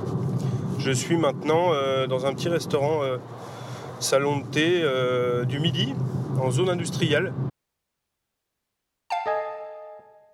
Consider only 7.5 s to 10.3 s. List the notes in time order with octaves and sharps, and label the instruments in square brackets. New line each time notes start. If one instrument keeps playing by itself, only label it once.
[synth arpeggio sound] F5 G5 A5
[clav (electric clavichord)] A4 D#5 G#5